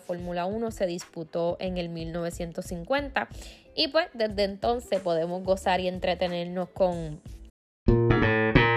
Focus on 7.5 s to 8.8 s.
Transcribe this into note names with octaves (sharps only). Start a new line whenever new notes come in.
A#2
G#2
A2
A#2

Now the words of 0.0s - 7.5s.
Fórmula 1 se disputó en el 1950 y pues desde entonces podemos gozar y entretenernos con